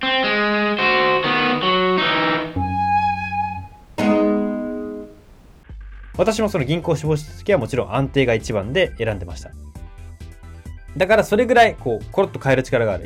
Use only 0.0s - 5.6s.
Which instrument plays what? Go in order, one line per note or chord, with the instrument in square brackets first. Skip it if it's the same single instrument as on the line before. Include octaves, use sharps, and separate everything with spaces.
[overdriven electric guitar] C4
G#3
F#4 C5
D#3 B3
F#3
E3 D#4
[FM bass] F#2 [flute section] G#5
[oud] G#3 B3 D#4